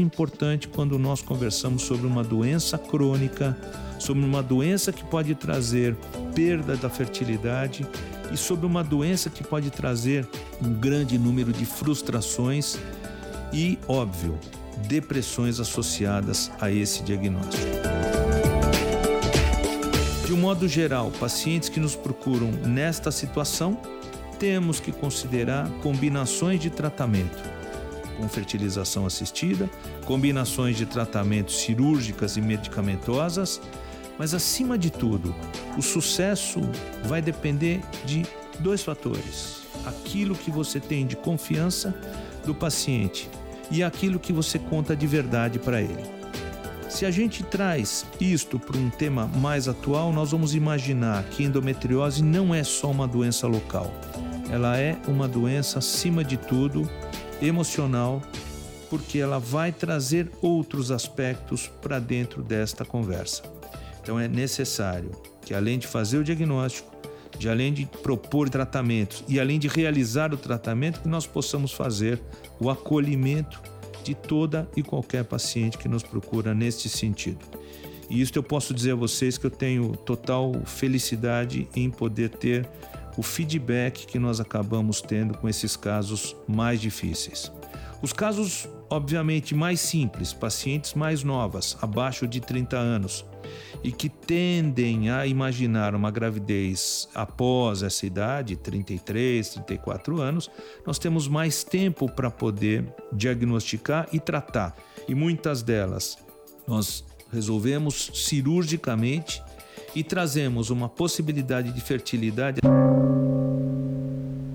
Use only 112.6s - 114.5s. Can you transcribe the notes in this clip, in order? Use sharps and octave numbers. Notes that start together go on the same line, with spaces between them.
C#3 C4 C#5 D5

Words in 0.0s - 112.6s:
importante quando nós conversamos sobre uma doença crônica, sobre uma doença que pode trazer perda da fertilidade e sobre uma doença que pode trazer um grande número de frustrações e, óbvio, depressões associadas a esse diagnóstico. De um modo geral, pacientes que nos procuram nesta situação, temos que considerar combinações de tratamento, com fertilização assistida, combinações de tratamentos cirúrgicas e medicamentosas, mas acima de tudo, o sucesso vai depender de dois fatores: aquilo que você tem de confiança do paciente e aquilo que você conta de verdade para ele. Se a gente traz isto para um tema mais atual, nós vamos imaginar que endometriose não é só uma doença local. Ela é uma doença, acima de tudo, emocional, porque ela vai trazer outros aspectos para dentro desta conversa. Então é necessário que, além de fazer o diagnóstico, de além de propor tratamentos e além de realizar o tratamento, que nós possamos fazer o acolhimento de toda e qualquer paciente que nos procura neste sentido. E isso eu posso dizer a vocês que eu tenho total felicidade em poder ter o feedback que nós acabamos tendo com esses casos mais difíceis. Os casos, obviamente, mais simples, pacientes mais novas, abaixo de 30 anos, e que tendem a imaginar uma gravidez após essa idade, 33, 34 anos, nós temos mais tempo para poder diagnosticar e tratar. E muitas delas nós resolvemos cirurgicamente e trazemos uma possibilidade de fertilidade